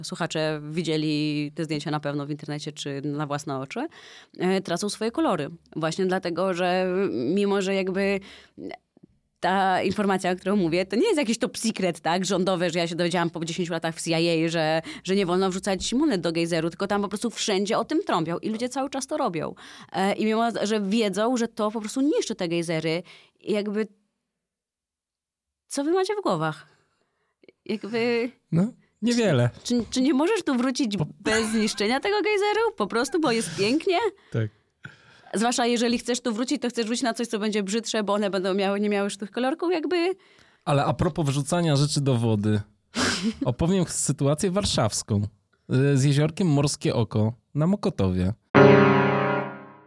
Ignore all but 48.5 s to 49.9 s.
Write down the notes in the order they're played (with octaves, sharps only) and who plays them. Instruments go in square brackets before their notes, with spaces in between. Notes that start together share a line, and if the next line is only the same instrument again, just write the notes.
[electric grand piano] G#2 C#3 G3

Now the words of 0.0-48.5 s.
słuchacze widzieli te zdjęcia na pewno w internecie czy na własne oczy, e, tracą swoje kolory. Właśnie dlatego, że mimo, że jakby ta informacja, o którą mówię, to nie jest jakiś top secret, tak, rządowe, że ja się dowiedziałam po 10 latach w CIA, że, że nie wolno wrzucać monet do gejzeru, tylko tam po prostu wszędzie o tym trąbią i ludzie cały czas to robią. E, I mimo, że wiedzą, że to po prostu niszczy te gejzery, i jakby co wy macie w głowach? Jakby... No, niewiele. Czy, czy nie możesz tu wrócić bez zniszczenia tego gejzeru? Po prostu, bo jest pięknie? Tak. Zwłaszcza jeżeli chcesz tu wrócić, to chcesz wrócić na coś, co będzie brzydsze, bo one będą miały, nie miały już tych kolorków, jakby... Ale a propos wrzucania rzeczy do wody, opowiem sytuację warszawską y, z jeziorkiem Morskie Oko na Mokotowie.